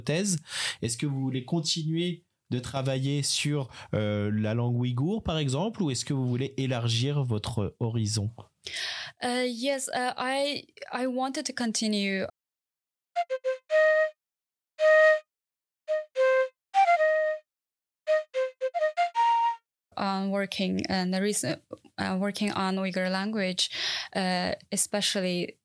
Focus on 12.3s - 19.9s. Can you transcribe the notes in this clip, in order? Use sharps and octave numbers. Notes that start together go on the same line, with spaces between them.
F5
C5
C5
D#5
D#5
D#5
C5
G5
F5
D#5
D#5
C5
C5
F5
D#5
F5
A#5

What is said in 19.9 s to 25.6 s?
on working and the reason uh, working on Uyghur language, uh, especially